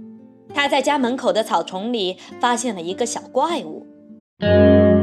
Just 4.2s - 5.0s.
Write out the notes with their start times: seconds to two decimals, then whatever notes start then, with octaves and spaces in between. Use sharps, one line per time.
4.42 F#2 G#3